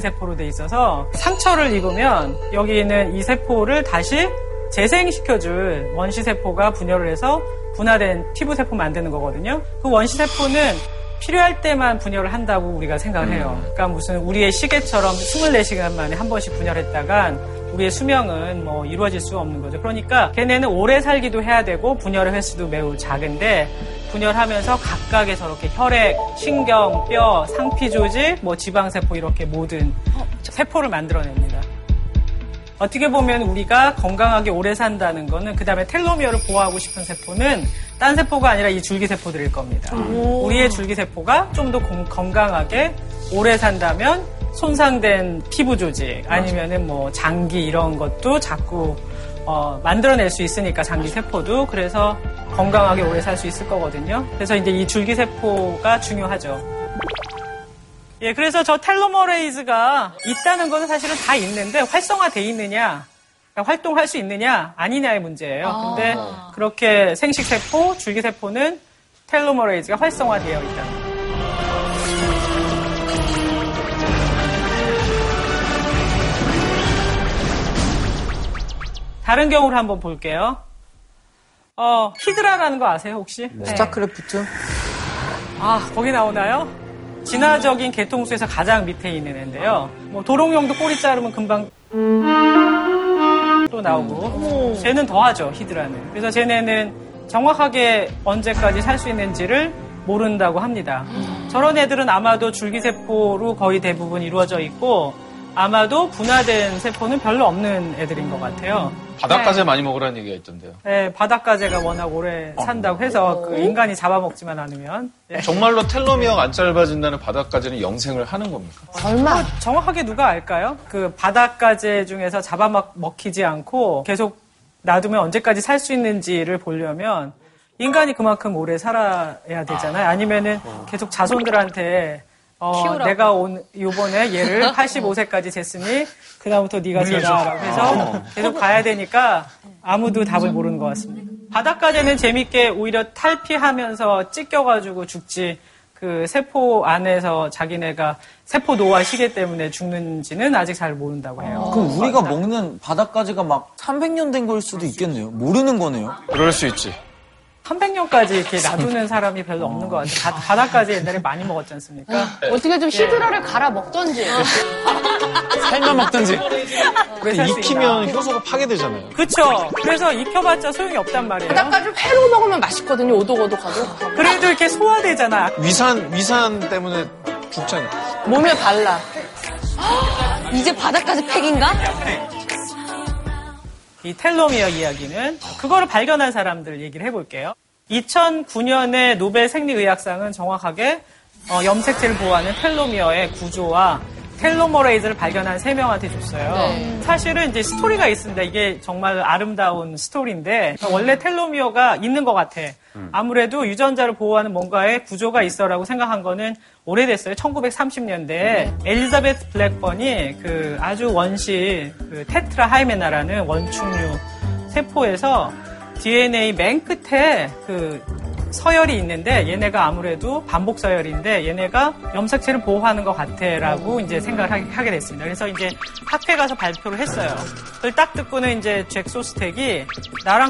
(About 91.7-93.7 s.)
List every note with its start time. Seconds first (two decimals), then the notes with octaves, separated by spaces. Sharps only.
91.91 A3
92.24 D#4
92.55 F4
92.86 F#4
93.19 D#4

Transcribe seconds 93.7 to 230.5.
또 나오고, 쟤는 더하죠, 히드라는. 그래서 쟤네는 정확하게 언제까지 살수 있는지를 모른다고 합니다. 저런 애들은 아마도 줄기세포로 거의 대부분 이루어져 있고, 아마도 분화된 세포는 별로 없는 애들인 것 같아요. 바닷가재 많이 먹으라는 얘기가 있던데요. 네, 바닷가재가 워낙 오래 산다고 해서 그 인간이 잡아먹지만 않으면. 예. 정말로 텔로미어가 안 짧아진다는 바닷가재는 영생을 하는 겁니까? 설마. 정확하게 누가 알까요? 그 바닷가재 중에서 잡아먹히지 않고 계속 놔두면 언제까지 살수 있는지를 보려면 인간이 그만큼 오래 살아야 되잖아요. 아니면은 계속 자손들한테 어, 내가 온 요번에 얘를 85세까지 쟀으니 그다음부터 네가 재라라고 해서 계속 가야 되니까 아무도 답을 모르는 것 같습니다. 바닷가재는 재밌게 오히려 탈피하면서 찢겨가지고 죽지 그 세포 안에서 자기네가 세포 노화 시계 때문에 죽는지는 아직 잘 모른다고 해요. 그럼 우리가 먹는 바닷가지가 막 300년 된걸 수도 있겠네요. 모르는 거네요. 그럴 수 있지. 300년까지 이렇게 놔두는 사람이 별로 없는 것 같아요. 가, 가닥까지 옛날에 많이 먹었지 않습니까? 어떻게 좀 히드라를 갈아 먹던지. 살만 먹든지. 그래서 할수 익히면 효소가 파괴되잖아요. 그쵸. 그래서 익혀봤자 소용이 없단 말이에요. 바닥까지 회로 먹으면 맛있거든요. 오독오독하고. 그래도 이렇게 소화되잖아. 위산, 위산 때문에 죽잖아요. 몸에 발라. 이제 바닥까지 팩인가? 이 텔로미어 이야기는 그거를 발견한 사람들 얘기를 해볼게요. 2009년에 노벨 생리의학상은 정확하게 어, 염색체를 보호하는 텔로미어의 구조와 텔로머레이즈를 발견한 세 명한테 줬어요. 네. 사실은 이제 스토리가 있습니다. 이게 정말 아름다운 스토리인데 원래 텔로미어가 있는 것 같아. 아무래도 유전자를 보호하는 뭔가의 구조가 있어라고 생각한 거는 오래됐어요. 1930년대에 엘리자베스 블랙번이 그 아주 원시 그 테트라 하이메나라는 원충류 세포에서 DNA 맨 끝에 그 서열이 있는데 얘네가 아무래도 반복 서열인데 얘네가 염색체를 보호하는 것 같아라고 이제 생각을 하게- 됐습니다. 그래서 이제 학회 가서 발표를 했어요. 그걸 딱 듣고는 이제 잭 소스텍이 나랑